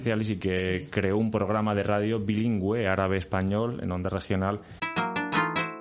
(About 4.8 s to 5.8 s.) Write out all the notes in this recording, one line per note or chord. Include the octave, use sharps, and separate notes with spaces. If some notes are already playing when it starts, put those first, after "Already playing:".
E4
F#3 A#3
D4
E3 A3 D#4 F4
E4 F#4 C5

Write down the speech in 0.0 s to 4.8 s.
Sociales y que creó un programa de radio bilingüe, árabe-español, en onda regional